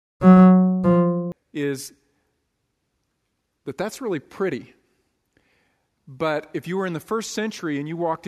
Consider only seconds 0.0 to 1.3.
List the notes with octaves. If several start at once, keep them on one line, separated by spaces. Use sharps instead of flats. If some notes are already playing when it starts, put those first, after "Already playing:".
F#3
F3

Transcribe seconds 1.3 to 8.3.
is that that's really pretty. But if you were in the first century and you walked